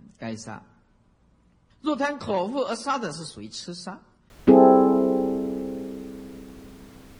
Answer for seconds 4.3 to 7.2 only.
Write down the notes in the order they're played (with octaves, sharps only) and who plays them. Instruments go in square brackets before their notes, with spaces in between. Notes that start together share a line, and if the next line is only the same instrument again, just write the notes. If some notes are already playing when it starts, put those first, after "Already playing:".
[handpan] G3 C4 E4 G#4 A4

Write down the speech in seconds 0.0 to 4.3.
该杀。若贪口腹而杀的是属于吃杀。